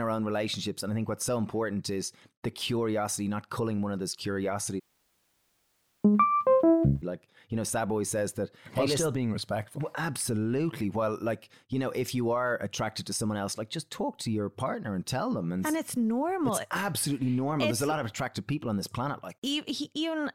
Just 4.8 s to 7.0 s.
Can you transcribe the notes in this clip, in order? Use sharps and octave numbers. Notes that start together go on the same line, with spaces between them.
G#3
D6
C5
E4
C#2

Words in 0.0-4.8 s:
our own relationships. And i think what's so important is the curiosity not culling one of this curiosity.